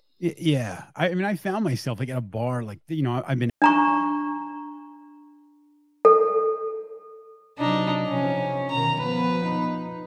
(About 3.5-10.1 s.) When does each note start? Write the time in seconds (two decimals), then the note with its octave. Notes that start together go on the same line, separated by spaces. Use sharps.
3.62 D4 A#5 C#6
6.05 A4
7.58 C3 F#3 D4 D#4
8.07 C3 F3 C#4
8.71 B2 D#3 A#5
9.00 F3 B3 B4
9.45 D#4